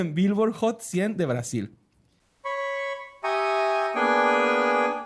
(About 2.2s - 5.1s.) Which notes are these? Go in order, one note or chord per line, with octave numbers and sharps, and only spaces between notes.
C#5 B5 C#6
G4 E5 G#5 A#5 C#6 D#6
A#3 B3 D4 G#4 G5 G#5